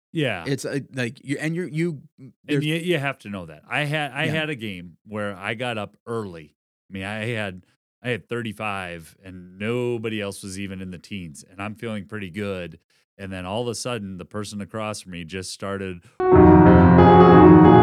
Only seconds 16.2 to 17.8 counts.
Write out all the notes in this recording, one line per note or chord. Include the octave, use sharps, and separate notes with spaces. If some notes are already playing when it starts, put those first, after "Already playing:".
Already playing: F#4
F2 C3 D#3 F#3
F2 C3 F3
F#2 F3 G#4
F#4
G#4
F2 D#3 F#3 F#4
A#2 F#3 G#4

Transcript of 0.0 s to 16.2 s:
Yeah, It's uh like you and you you and you, you have to know that. I had I Yeah. had a game where I got up early. I mean, I had I had 35 and nobody else was even in the teens and I'm feeling pretty good. And then all of a sudden the person across from me just started